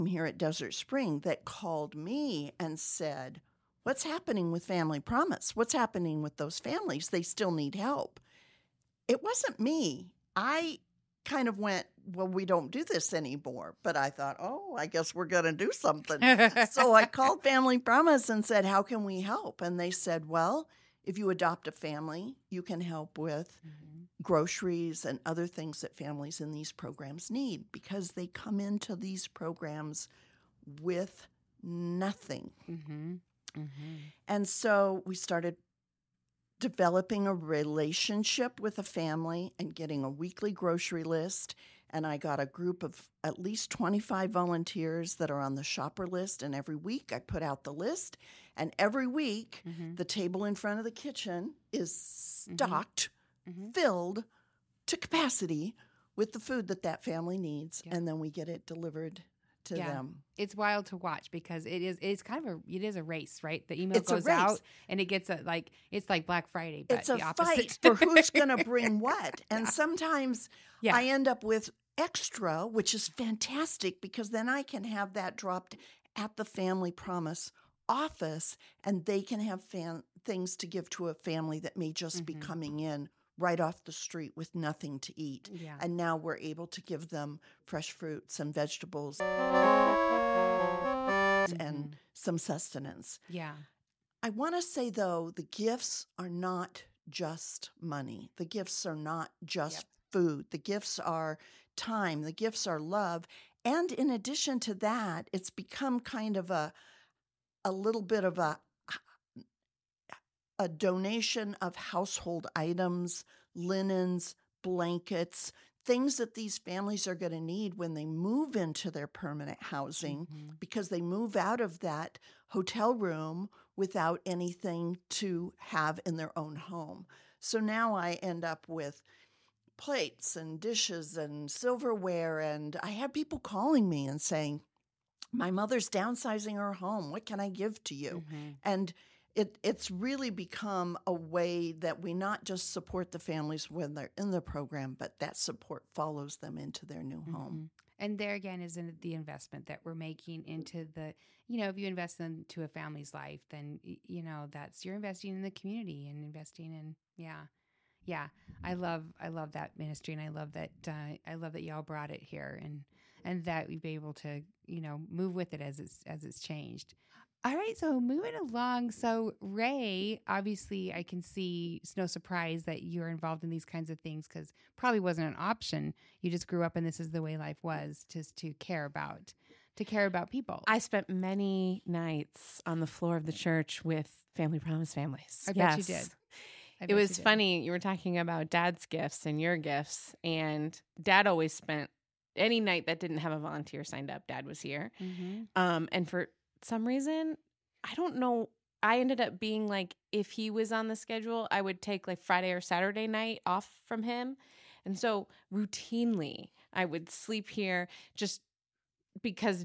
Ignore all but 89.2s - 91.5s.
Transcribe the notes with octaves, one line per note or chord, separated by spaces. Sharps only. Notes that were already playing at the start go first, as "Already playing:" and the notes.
Already playing: F#3 D5
C4
D5
G#3 C#5
E4
A#3
F#3
F3
C4
G3 D5